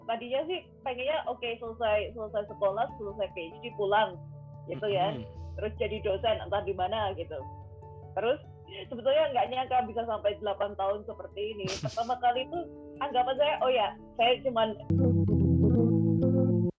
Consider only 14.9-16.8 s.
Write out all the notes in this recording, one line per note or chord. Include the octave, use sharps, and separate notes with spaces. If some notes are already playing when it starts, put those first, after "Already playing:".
Already playing: G2 E3
C4
B3
F2 C3 E3 G#3
G3
G#3
B3
A2 E3 A#3
A2 F3 C4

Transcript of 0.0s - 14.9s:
Tadinya sih pengennya oke okay, selesai selesai sekolah, selesai PhD pulang gitu ya. Terus jadi dosen entah di mana gitu. Terus sebetulnya nggak nyangka bisa sampai 8 tahun seperti ini. Pertama kali itu anggapan saya oh ya, saya cuma